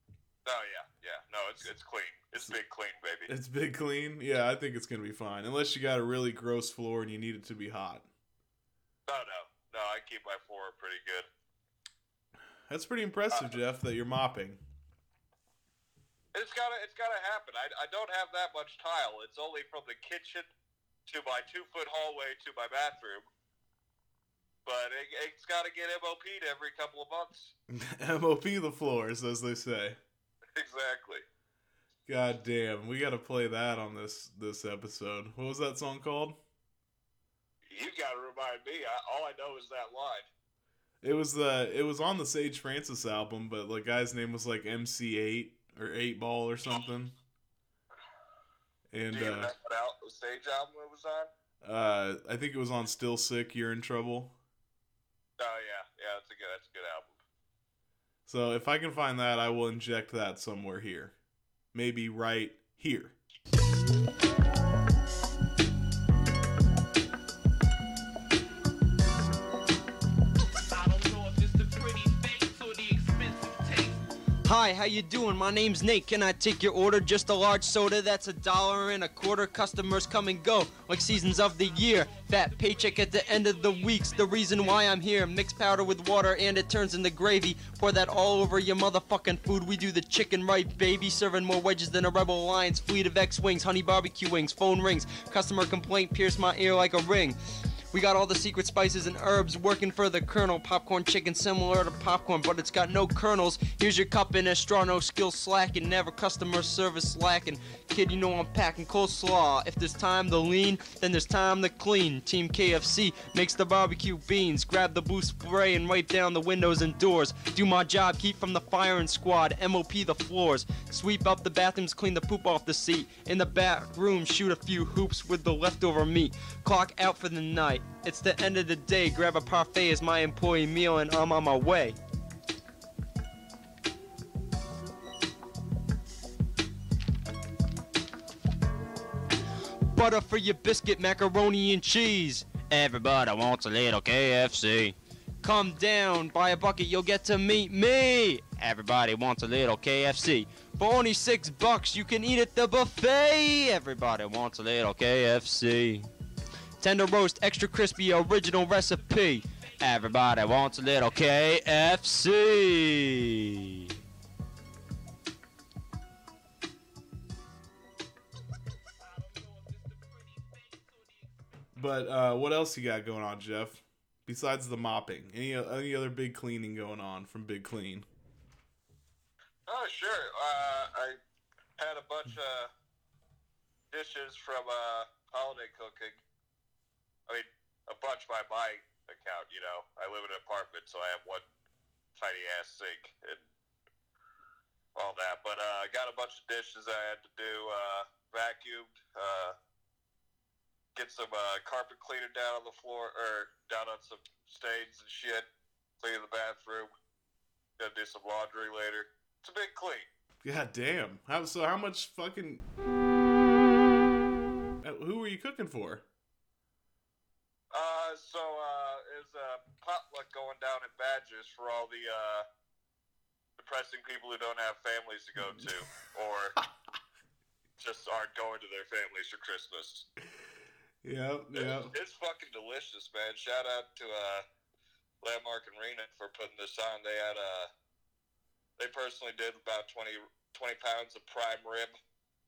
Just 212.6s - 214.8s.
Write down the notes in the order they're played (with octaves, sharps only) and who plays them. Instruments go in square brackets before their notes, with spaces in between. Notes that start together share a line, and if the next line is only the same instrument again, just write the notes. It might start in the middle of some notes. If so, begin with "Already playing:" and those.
[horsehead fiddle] B3 G4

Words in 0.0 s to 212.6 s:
Oh yeah, yeah. No, it's it's clean. It's big clean, baby. It's big clean. Yeah, I think it's gonna be fine. Unless you got a really gross floor and you need it to be hot. No, no, no. I keep my floor pretty good. That's pretty impressive, uh, Jeff, that you're mopping. It's gotta it's gotta happen. I, I don't have that much tile. It's only from the kitchen to my two foot hallway to my bathroom. But it, it's got to get MOP'd every couple of months. MOP the floors, as they say. Exactly. God damn, we got to play that on this this episode. What was that song called? You got to remind me. I, all I know is that line. It was the it was on the Sage Francis album, but the guy's name was like MC8 or 8 Ball or something. And Do you uh, what out the stage album it was on? uh, I think it was on Still Sick, You're in Trouble. Oh yeah, yeah. That's a good. That's a good album. So if I can find that, I will inject that somewhere here. Maybe right here. Hi, how you doing? My name's Nate. Can I take your order? Just a large soda. That's a dollar and a quarter. Customers come and go like seasons of the year. Fat paycheck at the end of the week's the reason why I'm here. Mix powder with water and it turns into gravy. Pour that all over your motherfucking food. We do the chicken right, baby. Serving more wedges than a Rebel Alliance fleet of X-wings. Honey barbecue wings. Phone rings. Customer complaint pierce my ear like a ring. We got all the secret spices and herbs working for the Colonel. Popcorn chicken similar to popcorn, but it's got no kernels. Here's your cup and straw, no skill slacking, never customer service lacking. Kid, you know I'm packing coleslaw. If there's time to lean, then there's time to clean. Team KFC makes the barbecue beans. Grab the blue spray and wipe down the windows and doors. Do my job, keep from the firing squad. MOP the floors. Sweep up the bathrooms, clean the poop off the seat. In the back room, shoot a few hoops with the leftover meat. Clock out for the night. It's the end of the day. Grab a parfait as my employee meal, and I'm on my way. Butter for your biscuit, macaroni and cheese. Everybody wants a little KFC. Come down, buy a bucket, you'll get to meet me. Everybody wants a little KFC. For only six bucks, you can eat at the buffet. Everybody wants a little KFC. Tender roast, extra crispy, original recipe. Everybody wants a little KFC. But uh, what else you got going on, Jeff? Besides the mopping, any any other big cleaning going on from Big Clean? Oh, sure. Uh, I had a bunch of dishes from uh, holiday cooking. I mean, a bunch by my account, you know. I live in an apartment, so I have one tiny ass sink and all that. But uh, I got a bunch of dishes I had to do. Uh, vacuumed. Uh, get some uh, carpet cleaner down on the floor, or down on some stains and shit. Clean the bathroom. Gotta do some laundry later. It's a big clean. God damn! How so? How much fucking?